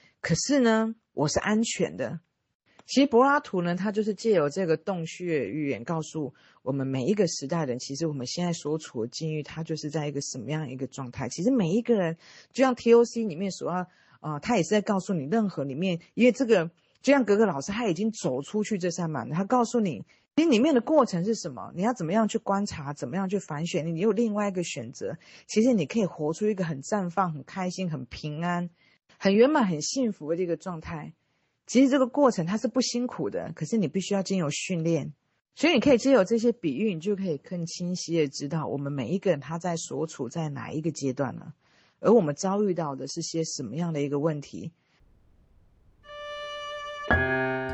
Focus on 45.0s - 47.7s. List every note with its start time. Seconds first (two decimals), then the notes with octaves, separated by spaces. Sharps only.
46.08 D5
47.11 C3 G#6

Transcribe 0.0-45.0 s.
可是呢，我是安全的。其实柏拉图呢，他就是借由这个洞穴寓言，告诉我们每一个时代人，其实我们现在所处的境遇，它就是在一个什么样一个状态。其实每一个人，就像 TOC 里面所要。啊、呃，他也是在告诉你，任何里面，因为这个就像格格老师，他已经走出去这扇门，他告诉你，你里面的过程是什么，你要怎么样去观察，怎么样去反选，你有另外一个选择，其实你可以活出一个很绽放、很开心、很平安、很圆满、很幸福的这个状态。其实这个过程它是不辛苦的，可是你必须要经由训练，所以你可以借由这些比喻，你就可以更清晰的知道我们每一个人他在所处在哪一个阶段了。而我们遭遇到的是些什么样的一个问题？